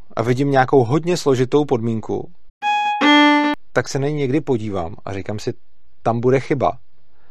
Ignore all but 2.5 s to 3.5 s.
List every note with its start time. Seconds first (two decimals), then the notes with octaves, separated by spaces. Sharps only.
2.63 G#5
3.00 D4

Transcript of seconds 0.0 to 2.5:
a vidím nějakou hodně složitou podmínku,